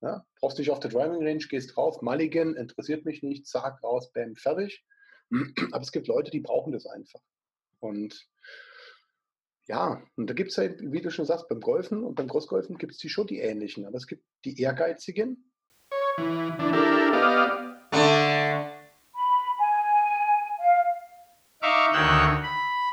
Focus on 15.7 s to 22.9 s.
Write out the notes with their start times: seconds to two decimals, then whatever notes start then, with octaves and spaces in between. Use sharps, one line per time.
15.92 C#5
16.18 E3
16.59 E3 D4
16.73 D4 E4 G4 A4 A#4
17.13 B3 G4 D5 D#5 F5
17.92 D3 A3
19.15 B5
19.57 G#5
20.58 F5
21.62 D#4 E5 F5 C#6 D6
21.93 D2 D#3 C#5 E6 F#6 G6
22.43 B5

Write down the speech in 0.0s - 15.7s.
Ja? Brauchst nicht auf der Driving Range, gehst drauf, Mulligan, interessiert mich nicht, zack, raus, bam, fertig. Aber es gibt Leute, die brauchen das einfach. Und ja, und da gibt es ja, wie du schon sagst, beim Golfen und beim Großgolfen gibt es die schon die ähnlichen. Aber es gibt die Ehrgeizigen